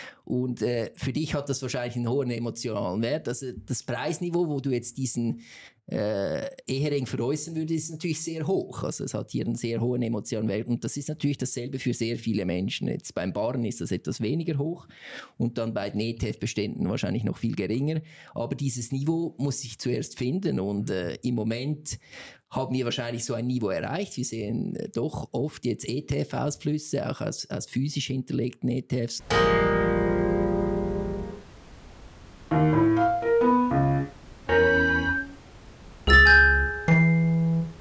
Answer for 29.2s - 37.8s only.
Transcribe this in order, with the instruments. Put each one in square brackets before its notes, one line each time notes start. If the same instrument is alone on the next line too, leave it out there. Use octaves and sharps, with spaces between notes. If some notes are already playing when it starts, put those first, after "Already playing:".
[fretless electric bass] E1 A1 D3 [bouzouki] F3 G#3 A#3 [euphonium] G3
[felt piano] D#2
A2
F5
A#4
B3
C#2
[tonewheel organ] E2 B5 [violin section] C#4 [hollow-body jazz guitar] A#4 C#5 G#5 [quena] G6
[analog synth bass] C#2 [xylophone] G#4 E6 A6
[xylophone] G#5 G6 G#6
[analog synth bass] E3 [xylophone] C7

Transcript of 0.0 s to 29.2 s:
Und äh, für dich hat das wahrscheinlich einen hohen emotionalen Wert. Also das Preisniveau, wo du jetzt diesen äh, Ehering veräußern würde, ist natürlich sehr hoch. Also es hat hier einen sehr hohen emotionalen Wert und das ist natürlich dasselbe für sehr viele Menschen. Jetzt beim Barren ist das etwas weniger hoch und dann bei den ETF-Beständen wahrscheinlich noch viel geringer. Aber dieses Niveau muss sich zuerst finden und äh, im Moment haben wir wahrscheinlich so ein Niveau erreicht. Wir sehen äh, doch oft jetzt ETF-Ausflüsse, auch aus, aus physisch hinterlegten ETFs.